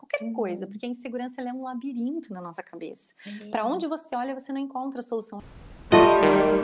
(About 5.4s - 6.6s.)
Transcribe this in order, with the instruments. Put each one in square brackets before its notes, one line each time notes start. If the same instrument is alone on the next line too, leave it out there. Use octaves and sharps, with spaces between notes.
[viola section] G3 [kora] A3 F#5 [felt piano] F4 [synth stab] D#5
[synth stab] D#3